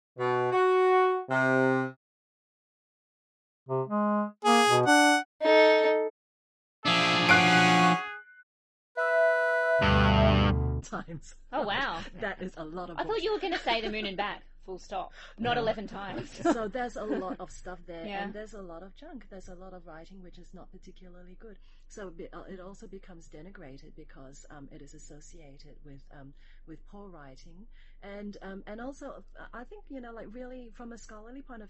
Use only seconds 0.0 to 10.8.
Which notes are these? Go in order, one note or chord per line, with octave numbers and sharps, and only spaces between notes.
B2
F#4
C3
C3
G#3
A#3 G#4
B2
D4 F#5
D#4 A4
F3 D4 G#4 E5
C#4 F#4 F#6 C7 D7
B4 E5
D2 G2 B2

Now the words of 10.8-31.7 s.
times. Oh, wow. that is a lot of I books. thought you were going to say the moon and back, full stop. Not 11 times. so there's a lot of stuff there, yeah. and there's a lot of junk. There's a lot of writing which is not particularly good. So uh, it also becomes denigrated because um, it is associated with um, with poor writing, and um, and also I think you know like really from a scholarly point of